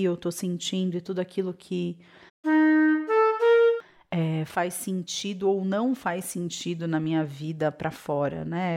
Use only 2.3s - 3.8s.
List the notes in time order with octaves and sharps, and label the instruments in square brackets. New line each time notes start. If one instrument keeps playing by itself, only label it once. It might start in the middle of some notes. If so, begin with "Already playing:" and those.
[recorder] D#4
A4
A#4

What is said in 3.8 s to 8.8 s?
é, faz sentido ou não faz sentido na minha vida para fora, né?